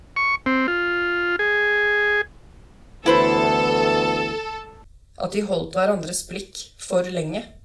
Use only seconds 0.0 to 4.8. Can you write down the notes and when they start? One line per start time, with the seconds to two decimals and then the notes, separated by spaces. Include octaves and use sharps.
0.16 C#6
0.46 C4
0.68 F4
1.39 G#4
3.06 D2 E3 B3 E4 A4 B4 C5